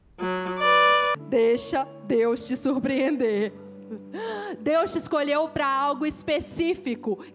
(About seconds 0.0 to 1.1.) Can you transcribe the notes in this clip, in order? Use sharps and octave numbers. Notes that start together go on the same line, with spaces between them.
F#3
B4 D5